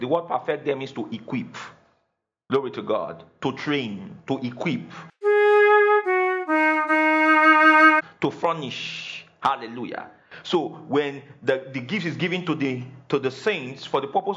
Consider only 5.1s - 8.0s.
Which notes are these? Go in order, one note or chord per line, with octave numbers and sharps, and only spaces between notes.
G#4
F#4
D#4
D#4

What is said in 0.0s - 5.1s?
The word perfect there means to equip. Glory to God. To train, to equip,